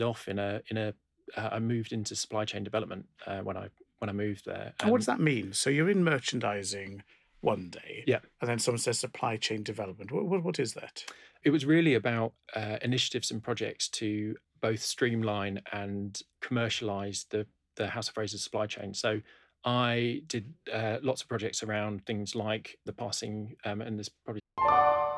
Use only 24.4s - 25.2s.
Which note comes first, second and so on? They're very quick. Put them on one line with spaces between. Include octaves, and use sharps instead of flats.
C6 A5 D5 D6 F#5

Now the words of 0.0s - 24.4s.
off in a in a uh, I moved into supply chain development uh, when I when I moved there. And what does that mean? So you're in merchandising one day, yeah, and then someone says supply chain development. What what, what is that? It was really about uh, initiatives and projects to both streamline and commercialize the the House of Fraser supply chain. So I did uh, lots of projects around things like the passing, um, and this probably